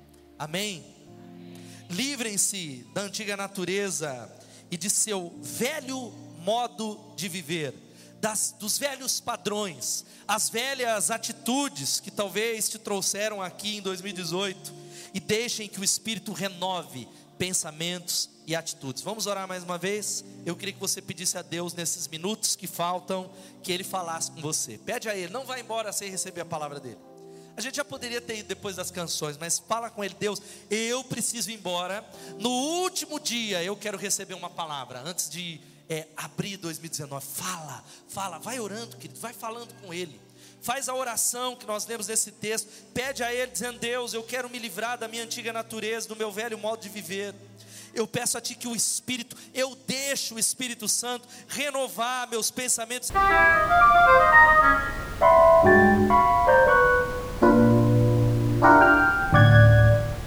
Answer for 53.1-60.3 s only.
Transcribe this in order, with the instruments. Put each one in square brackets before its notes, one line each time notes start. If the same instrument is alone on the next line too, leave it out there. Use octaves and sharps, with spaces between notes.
[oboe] G4
E4
D#5
F5
D6
F5
C5
D#5
A#5
D#5
C#4
[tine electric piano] D5 E5 F#5 B5 C6
G2 G#3 F#4 G5 A6
F5 B5 C#6
C5 D5 A#5 G6
B4 C#6 F#6
[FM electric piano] A#2 D4 F4 B4
D4 E4 F4 G4 A#4 F#5
G5 F6
A1 D2 D5 F#5 G#6